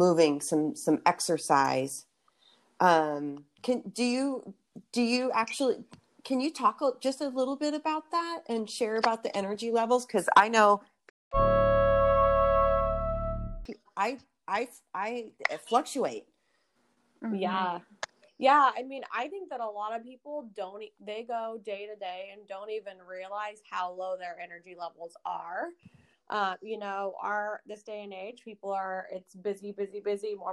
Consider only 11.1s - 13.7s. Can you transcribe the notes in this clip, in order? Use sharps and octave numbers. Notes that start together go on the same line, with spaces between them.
D1 C#5 E5